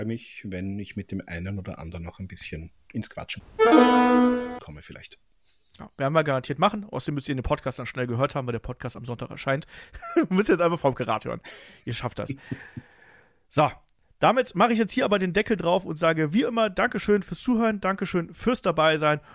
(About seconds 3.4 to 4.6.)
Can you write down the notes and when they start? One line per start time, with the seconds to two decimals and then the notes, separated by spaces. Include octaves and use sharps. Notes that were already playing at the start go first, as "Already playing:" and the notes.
3.60 A4
3.65 A#3
3.71 D#4
3.76 B3